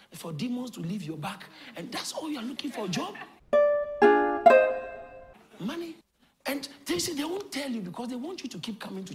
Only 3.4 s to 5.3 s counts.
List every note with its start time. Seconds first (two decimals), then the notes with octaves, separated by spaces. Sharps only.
3.53 D5
4.02 D4 F4 G#4
4.46 F5
4.50 C5 D#5